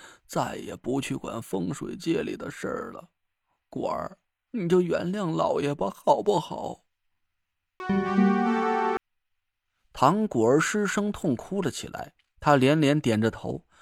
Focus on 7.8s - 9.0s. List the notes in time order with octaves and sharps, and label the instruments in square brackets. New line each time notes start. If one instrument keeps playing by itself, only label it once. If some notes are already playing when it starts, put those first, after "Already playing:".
Already playing: [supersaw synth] F#4
[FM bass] G3
[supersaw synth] G4
[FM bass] A#3
[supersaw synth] A4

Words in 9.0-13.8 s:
唐果儿失声痛哭了起来，他连连点着头，